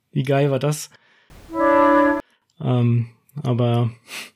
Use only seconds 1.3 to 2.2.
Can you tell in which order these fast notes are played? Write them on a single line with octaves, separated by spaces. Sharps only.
E4 C#5 D4